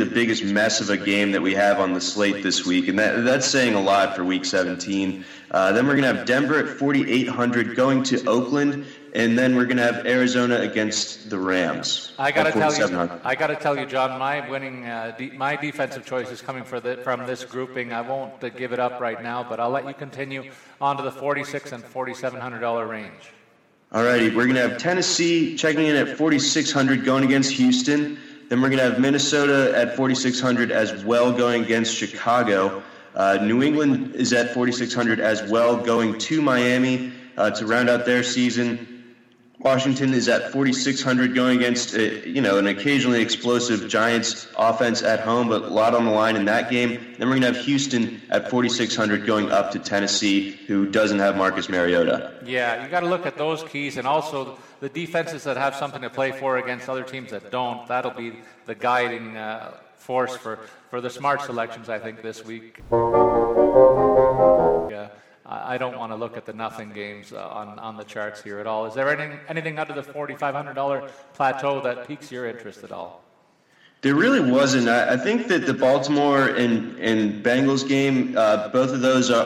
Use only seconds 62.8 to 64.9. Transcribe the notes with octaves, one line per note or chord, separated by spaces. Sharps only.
A#2
F#3 A#3 D4
A#2
F#3 A#3 D4
C3
F3 G#3 C4
C3
F3 G#3 C4
E2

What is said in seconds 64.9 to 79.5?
Uh, I don't want to look at the nothing games uh, on, on the charts here at all. Is there anything, anything under the $4,500 plateau that piques your interest at all? There really wasn't. I, I think that the Baltimore and, and Bengals game, uh, both of those are,